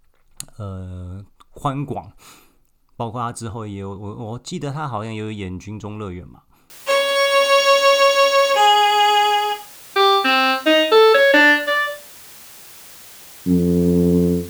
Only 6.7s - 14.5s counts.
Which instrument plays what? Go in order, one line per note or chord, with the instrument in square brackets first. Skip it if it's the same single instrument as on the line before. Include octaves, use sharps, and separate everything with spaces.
[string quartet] C#5
G#4
[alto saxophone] G4
C4
D#4
A4
C#5
D4
D5
[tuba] F2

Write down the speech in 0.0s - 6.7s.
呃宽广，包括他之后也有我我记得他好像也有演《军中乐园》嘛。